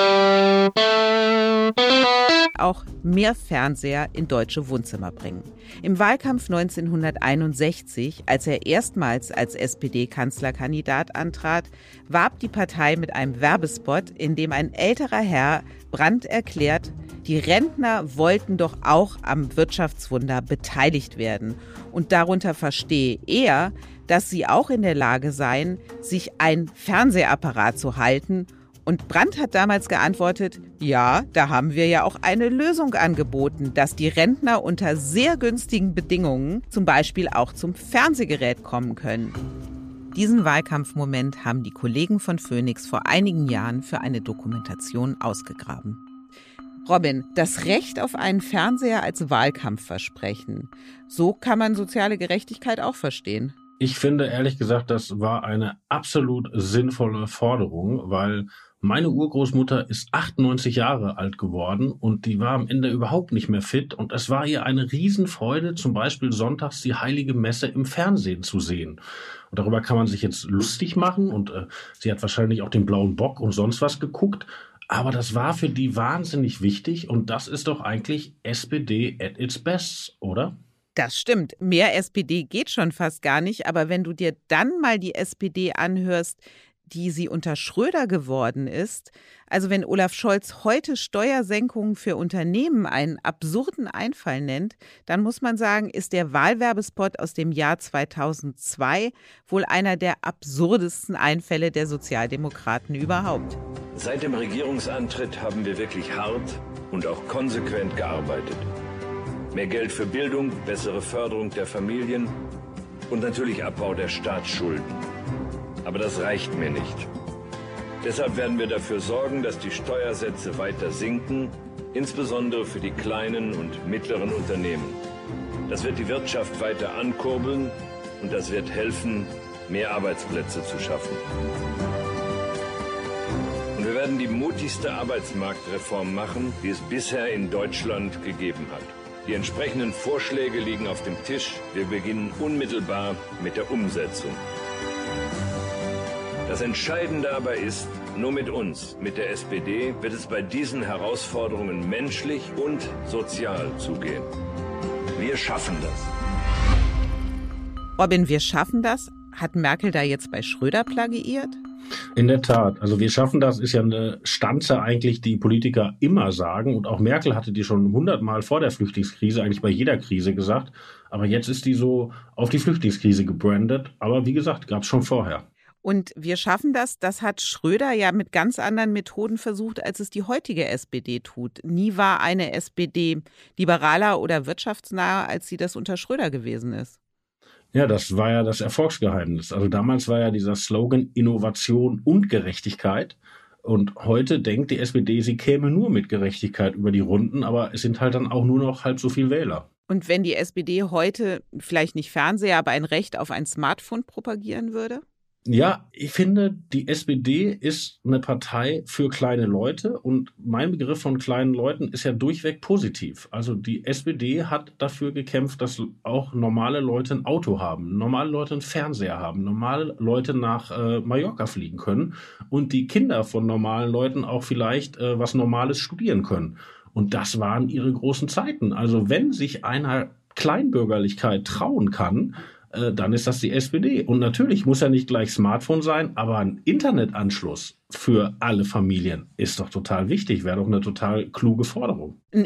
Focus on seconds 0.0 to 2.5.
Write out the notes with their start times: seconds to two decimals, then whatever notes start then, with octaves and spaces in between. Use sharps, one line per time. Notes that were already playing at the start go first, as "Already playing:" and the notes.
Already playing: G3
0.77 A3
1.78 B3
1.90 C4
2.03 B3
2.29 E4